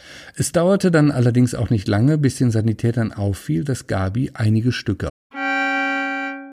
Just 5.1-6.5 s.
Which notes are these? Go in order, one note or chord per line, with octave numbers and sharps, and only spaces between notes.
C#4 G5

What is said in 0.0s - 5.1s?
Es dauerte dann allerdings auch nicht lange, bis den Sanitätern auffiel, dass Gabi einige Stücke